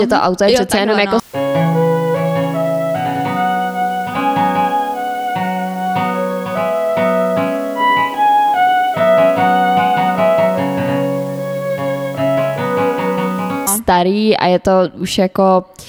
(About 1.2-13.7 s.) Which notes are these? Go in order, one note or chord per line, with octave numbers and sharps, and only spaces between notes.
C#3 C#5
E3
B4
E3 C#5
C#3
E5
B2 F#5
C#3
C#3
F#3 B3
F#5
F#5
B3
G#3 C#4 G#5
F#3 B3
G#3
F#5
F#3
F#5
F#3 B3
C#5
B3
G#3 E5
F#3 B3
G#3 C#4
B5
G#3
G#5
F#5
F#3 B3 E5
G#3 C#4
F#3 B3 F#5
G#3
F#3 B3
G#3 E5
F#3
C#3 C#5
B2
C#3
C#5
C#3
C#3 E5
G#3 C#4
F#3 B3 B4
G#3 C#4
F#3 B3
F#3 B3
G#3
C#4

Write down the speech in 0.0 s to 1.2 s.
že to auto je jo, přece jenom jako no.